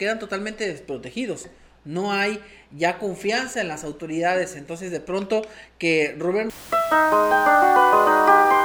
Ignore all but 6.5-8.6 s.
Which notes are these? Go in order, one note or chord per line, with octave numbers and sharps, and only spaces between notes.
E5
D#4
G#3
G5
D4
F#4
B4
G#3
D#4
G4
C6